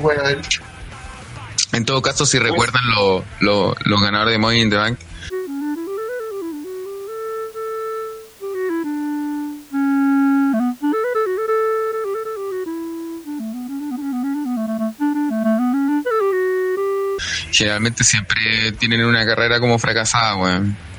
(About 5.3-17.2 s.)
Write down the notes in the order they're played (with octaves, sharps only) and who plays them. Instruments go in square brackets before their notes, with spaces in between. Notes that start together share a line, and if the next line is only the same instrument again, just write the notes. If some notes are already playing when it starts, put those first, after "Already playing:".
[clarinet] F#4
C#4
D4
E4
G4
A4
B4
A4
G4
E4
D4
F#4
G4
A4
A4
G4
F#4
E4
D4
C#4
A3
B3
D4
A4
B4
A4
F#4
A4
A4
A4
G4
A4
A4
G4
F#4
E4
D4
A3
B3
C#4
D4
B3
D4
C#4
B3
C#4
D4
B3
A3
A3
A3
D4
D4
A3
A3
B3
C#4
D4
B4
A4
G4
F#4
G4